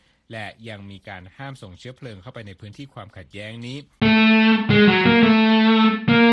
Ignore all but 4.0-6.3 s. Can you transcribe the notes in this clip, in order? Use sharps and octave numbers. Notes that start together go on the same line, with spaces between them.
A3
G#3
F#3
A#3
A3
A#3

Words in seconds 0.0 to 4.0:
และยังมีการห้ามส่งเชื้อเพลิงเข้าไปในพื้นที่ความขัดแย้งนี้